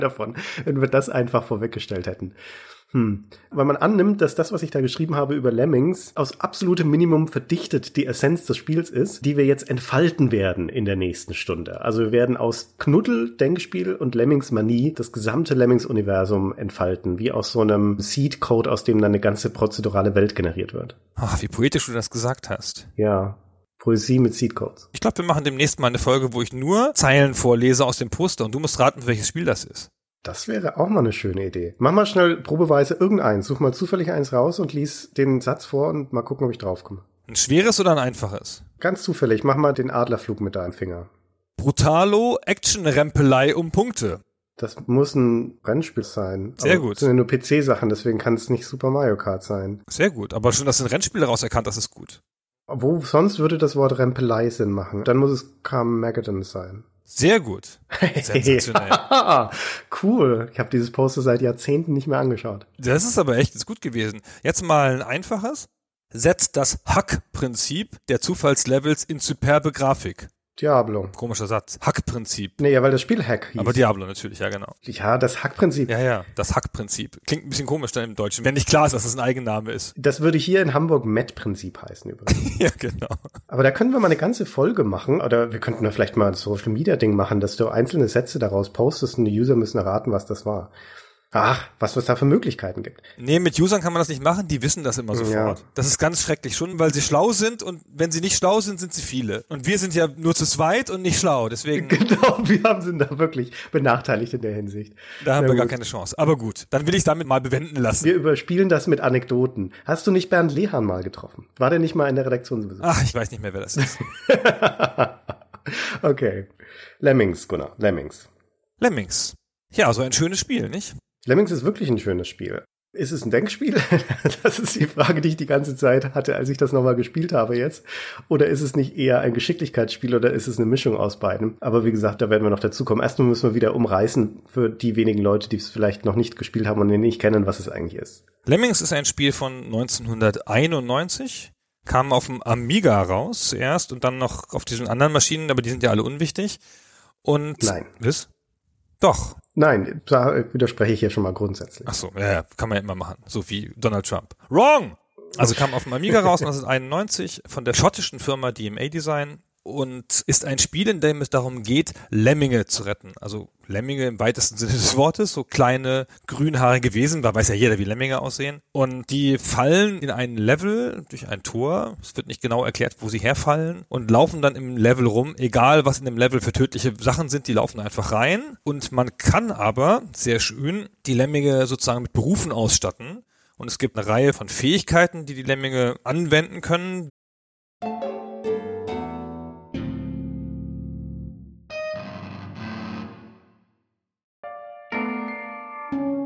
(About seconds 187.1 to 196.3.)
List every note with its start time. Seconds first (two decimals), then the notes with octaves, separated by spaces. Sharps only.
187.82 A3 F5 A5
188.02 F4 G4 C#5
188.44 G2 A#3 A4
188.87 E2 A3 F#4 F#5
189.74 C#2 A2 F3 C4
191.71 D#5
191.95 B1 G2
192.55 F#2 A2
194.43 D5 F5
194.92 A3 B3 D4 F4 A#4
195.28 C7
195.92 C#4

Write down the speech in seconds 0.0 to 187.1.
davon, wenn wir das einfach vorweggestellt hätten. Hm. Weil man annimmt, dass das, was ich da geschrieben habe über Lemmings, aus absolutem Minimum verdichtet die Essenz des Spiels ist, die wir jetzt entfalten werden in der nächsten Stunde. Also wir werden aus Knuddel, Denkspiel und Lemmings Manie das gesamte Lemmings-Universum entfalten, wie aus so einem Seed-Code, aus dem dann eine ganze prozedurale Welt generiert wird. Ach, wie poetisch du das gesagt hast. Ja. Poesie mit Seedcodes. Ich glaube, wir machen demnächst mal eine Folge, wo ich nur Zeilen vorlese aus dem Poster und du musst raten, welches Spiel das ist. Das wäre auch mal eine schöne Idee. Mach mal schnell probeweise irgendeins. Such mal zufällig eins raus und lies den Satz vor und mal gucken, ob ich draufkomme. Ein schweres oder ein einfaches? Ganz zufällig. Mach mal den Adlerflug mit deinem Finger. Brutalo Action-Rempelei um Punkte. Das muss ein Rennspiel sein. Sehr aber gut. Das sind ja nur PC-Sachen, deswegen kann es nicht Super Mario Kart sein. Sehr gut. Aber schon, dass du ein Rennspiel daraus erkannt hast, ist gut. Wo sonst würde das Wort Rempelei Sinn machen? Dann muss es Carmageddon sein. Sehr gut. Sensationell. cool. Ich habe dieses Poster seit Jahrzehnten nicht mehr angeschaut. Das ist aber echt ist gut gewesen. Jetzt mal ein einfaches. Setzt das Hack-Prinzip der Zufallslevels in superbe Grafik. Diablo. Komischer Satz. Hack-Prinzip. Nee, ja, weil das Spiel Hack hieß. Aber Diablo natürlich, ja genau. Ja, das Hack-Prinzip. Ja, ja, das Hack-Prinzip. Klingt ein bisschen komisch dann im Deutschen, wenn nicht klar ist, dass es das ein Eigenname ist. Das würde hier in Hamburg Met-Prinzip heißen übrigens. ja, genau. Aber da können wir mal eine ganze Folge machen, oder wir könnten da vielleicht mal ein Social-Media-Ding machen, dass du einzelne Sätze daraus postest und die User müssen erraten, was das war. Ach, was es da für Möglichkeiten gibt. Nee, mit Usern kann man das nicht machen, die wissen das immer sofort. Ja. Das ist ganz schrecklich, schon weil sie schlau sind und wenn sie nicht schlau sind, sind sie viele. Und wir sind ja nur zu zweit und nicht schlau, deswegen. Genau, wir haben sind da wirklich benachteiligt in der Hinsicht. Da haben Na wir gut. gar keine Chance. Aber gut, dann will ich damit mal bewenden lassen. Wir überspielen das mit Anekdoten. Hast du nicht Bernd Lehan mal getroffen? War der nicht mal in der Redaktion? Ach, ich weiß nicht mehr, wer das ist. okay. Lemmings, Gunnar, Lemmings. Lemmings. Ja, so ein schönes Spiel, nicht? Lemmings ist wirklich ein schönes Spiel. Ist es ein Denkspiel? Das ist die Frage, die ich die ganze Zeit hatte, als ich das nochmal gespielt habe jetzt. Oder ist es nicht eher ein Geschicklichkeitsspiel oder ist es eine Mischung aus beiden? Aber wie gesagt, da werden wir noch dazu kommen. Erstmal müssen wir wieder umreißen für die wenigen Leute, die es vielleicht noch nicht gespielt haben und nicht kennen, was es eigentlich ist. Lemmings ist ein Spiel von 1991 kam auf dem Amiga raus zuerst und dann noch auf diesen anderen Maschinen, aber die sind ja alle unwichtig. Und Nein. Was? Doch. Nein, da widerspreche ich hier schon mal grundsätzlich. Ach so, ja, ja, kann man ja immer machen, so wie Donald Trump. Wrong. Also kam auf dem Amiga raus 1991 von der schottischen Firma DMA Design und ist ein Spiel, in dem es darum geht, Lemminge zu retten. Also Lemminge im weitesten Sinne des Wortes, so kleine grünhaarige Wesen, da weiß ja jeder, wie Lemminge aussehen. Und die fallen in ein Level durch ein Tor, es wird nicht genau erklärt, wo sie herfallen, und laufen dann im Level rum, egal was in dem Level für tödliche Sachen sind, die laufen einfach rein. Und man kann aber, sehr schön, die Lemminge sozusagen mit Berufen ausstatten. Und es gibt eine Reihe von Fähigkeiten, die die Lemminge anwenden können.